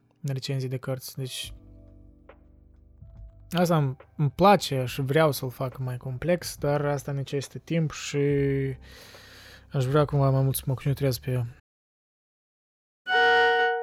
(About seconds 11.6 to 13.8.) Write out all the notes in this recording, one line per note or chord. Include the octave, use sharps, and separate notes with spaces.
A#4 F#5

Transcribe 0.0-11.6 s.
recenzii de cărți, deci asta îmi, îmi place și vreau să-l fac mai complex, dar asta necesită timp și aș vrea cumva mai mult să mă concentrez pe,